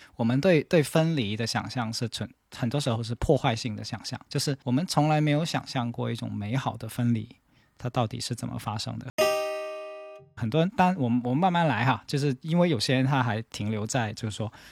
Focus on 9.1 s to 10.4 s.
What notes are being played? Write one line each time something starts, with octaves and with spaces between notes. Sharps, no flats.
D#4 G4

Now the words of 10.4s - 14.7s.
很多人，当然我们我们慢慢来哈，就是因为有些人他还停留在，就是说